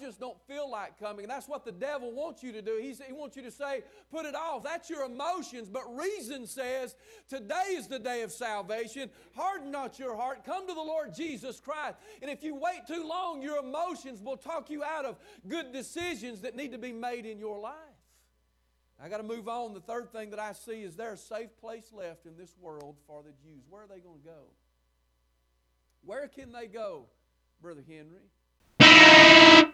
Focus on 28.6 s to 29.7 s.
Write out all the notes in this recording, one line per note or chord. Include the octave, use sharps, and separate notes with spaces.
D#4 E4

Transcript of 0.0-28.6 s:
just don't feel like coming. And that's what the devil wants you to do. He wants you to say, Put it off. That's your emotions. But reason says, Today is the day of salvation. Harden not your heart. Come to the Lord Jesus Christ. And if you wait too long, your emotions will talk you out of good decisions that need to be made in your life. I got to move on. The third thing that I see is there a safe place left in this world for the Jews. Where are they going to go? Where can they go, Brother Henry?